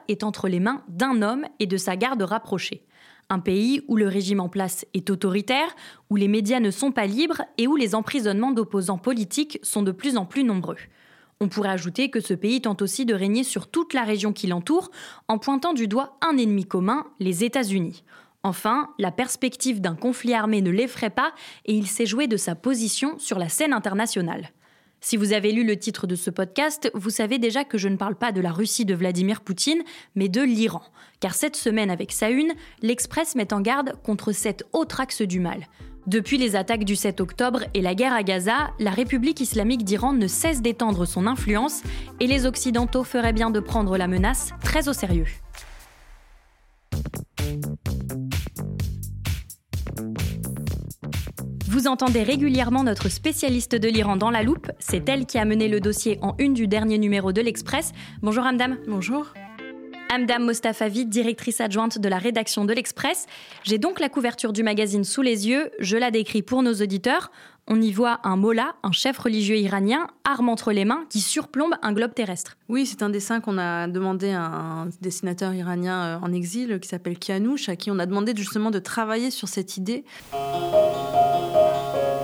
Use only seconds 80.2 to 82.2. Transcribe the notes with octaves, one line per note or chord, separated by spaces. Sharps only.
C#3
F3
C#3 D#5
C#4
C#3 F5
F3
C#3 D#5
C#4
C#3 C#5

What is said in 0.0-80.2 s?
est entre les mains d'un homme et de sa garde rapprochée. Un pays où le régime en place est autoritaire, où les médias ne sont pas libres et où les emprisonnements d'opposants politiques sont de plus en plus nombreux. On pourrait ajouter que ce pays tente aussi de régner sur toute la région qui l'entoure en pointant du doigt un ennemi commun, les États-Unis. Enfin, la perspective d'un conflit armé ne l'effraie pas et il s'est joué de sa position sur la scène internationale. Si vous avez lu le titre de ce podcast, vous savez déjà que je ne parle pas de la Russie de Vladimir Poutine, mais de l'Iran. Car cette semaine, avec sa l'Express met en garde contre cet autre axe du mal. Depuis les attaques du 7 octobre et la guerre à Gaza, la République islamique d'Iran ne cesse d'étendre son influence et les Occidentaux feraient bien de prendre la menace très au sérieux. Vous entendez régulièrement notre spécialiste de l'Iran dans la loupe. C'est elle qui a mené le dossier en une du dernier numéro de l'Express. Bonjour Hamdam. Bonjour. Amdam Mostafavi, directrice adjointe de la rédaction de l'Express. J'ai donc la couverture du magazine sous les yeux, je la décris pour nos auditeurs. On y voit un mollah, un chef religieux iranien, arme entre les mains, qui surplombe un globe terrestre. Oui, c'est un dessin qu'on a demandé à un dessinateur iranien euh, en exil qui s'appelle Kianouch, à qui on a demandé justement de travailler sur cette idée,